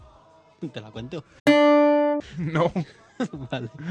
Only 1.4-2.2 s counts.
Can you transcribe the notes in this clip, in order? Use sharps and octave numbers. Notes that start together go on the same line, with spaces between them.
D4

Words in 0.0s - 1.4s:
¿Te la cuento?